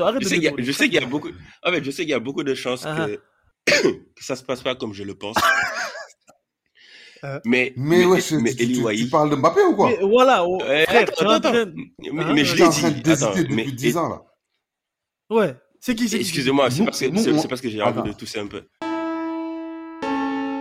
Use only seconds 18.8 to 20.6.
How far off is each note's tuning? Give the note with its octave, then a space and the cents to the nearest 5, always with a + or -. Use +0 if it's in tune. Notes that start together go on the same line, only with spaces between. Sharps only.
E4 -20 A5 +0
C#4 -25 A4 +0